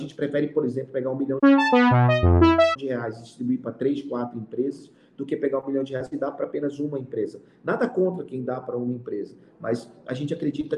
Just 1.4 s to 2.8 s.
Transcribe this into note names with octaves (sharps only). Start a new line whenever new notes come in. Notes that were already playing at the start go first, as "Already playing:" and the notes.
C#4
A5
B3
B2
D#5
F2
E4
E5